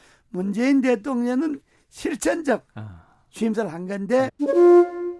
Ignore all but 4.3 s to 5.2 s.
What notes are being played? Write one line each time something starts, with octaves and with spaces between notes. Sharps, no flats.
D4
C#5
F4